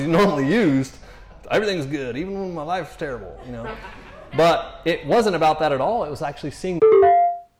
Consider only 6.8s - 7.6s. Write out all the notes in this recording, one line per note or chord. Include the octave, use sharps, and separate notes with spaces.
A4
G4
F5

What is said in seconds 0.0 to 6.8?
normally used. Everything's good, even when my life's terrible. You know, but it wasn't about that at all. It was actually seeing